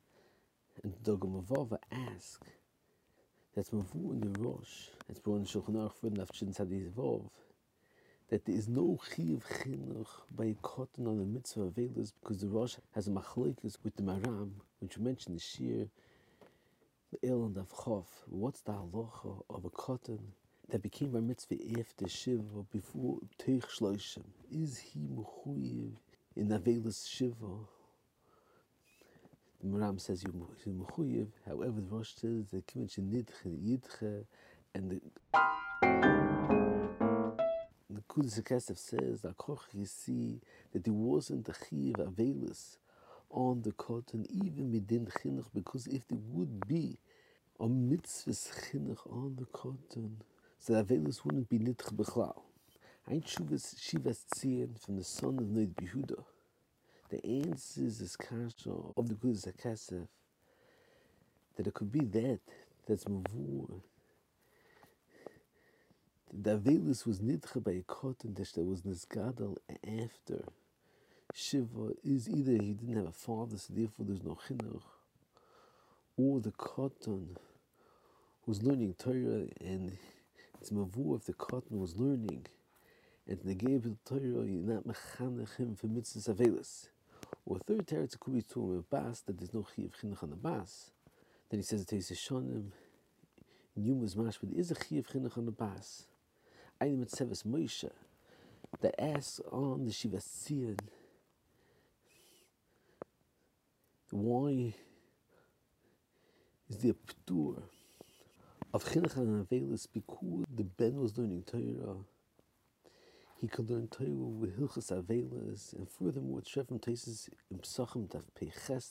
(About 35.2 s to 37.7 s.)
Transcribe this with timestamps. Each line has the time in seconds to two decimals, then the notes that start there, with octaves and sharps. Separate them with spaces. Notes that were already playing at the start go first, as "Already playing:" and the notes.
35.34 G5 B5 C6 D#6 F6
35.82 F2 A2 F#4 G5 C7 D7
36.02 G1 C#2 D#3 G4 G6 A6
36.49 D#1 G#1 G#3 D#7
37.01 A2 A#3
37.39 E5